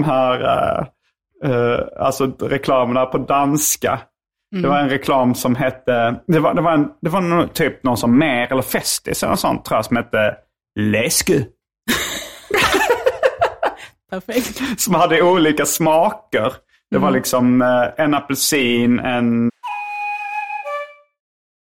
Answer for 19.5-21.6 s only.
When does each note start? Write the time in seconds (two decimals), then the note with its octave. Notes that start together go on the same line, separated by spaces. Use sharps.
19.64 B5
19.68 G#5
20.64 D5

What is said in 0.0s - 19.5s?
här eh, eh, alltså reklamerna på danska. Det var en reklam som hette, det var, det var, en, det var nog typ någon som Mer eller Festis eller sånt tror jag som hette Läsky. Perfekt. som hade olika smaker. Det var liksom eh, en apelsin, en